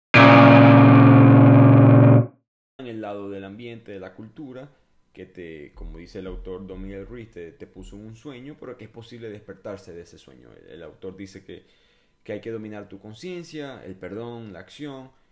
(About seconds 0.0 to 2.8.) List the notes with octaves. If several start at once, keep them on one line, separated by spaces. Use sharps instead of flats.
A#2 C#3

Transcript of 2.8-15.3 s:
en el lado del ambiente, de la cultura, que te, como dice el autor Don Miguel Ruiz, te, puso un sueño, pero que es posible despertarse de ese sueño. El, autor dice que, que hay que dominar tu conciencia, el perdón, la acción,